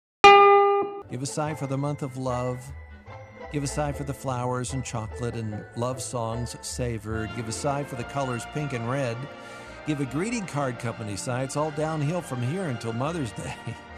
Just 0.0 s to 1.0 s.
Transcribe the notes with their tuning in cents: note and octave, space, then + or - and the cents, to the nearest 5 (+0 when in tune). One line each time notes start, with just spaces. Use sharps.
G4 +45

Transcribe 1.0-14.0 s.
Give a sigh for the month of love. Give a sigh for the flowers and chocolate and love songs savored. Give a sigh for the colors pink and red. Give a greeting card company sigh. It's all downhill from here until Mother's Day.